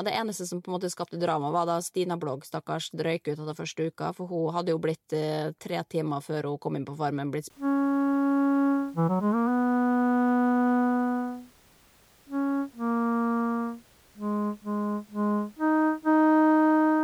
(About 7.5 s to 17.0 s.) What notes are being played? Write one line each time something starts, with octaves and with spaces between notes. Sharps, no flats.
C#4
E3
F#3
G#3
A#3
B3
C#4
A#3
G#3
G#3
G#3
D#4
D#4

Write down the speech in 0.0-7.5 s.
Det eneste som på en måte skapte drama, var da Stina Blogg, stakkars, røyk ut etter første uka. For hun hadde jo blitt eh, tre timer før hun kom inn på Farmen, blitt